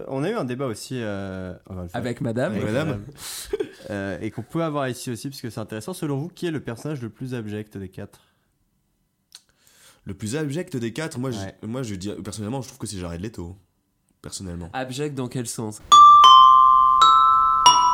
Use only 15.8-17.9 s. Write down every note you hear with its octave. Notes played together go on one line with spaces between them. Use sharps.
D6
C6
E6
B5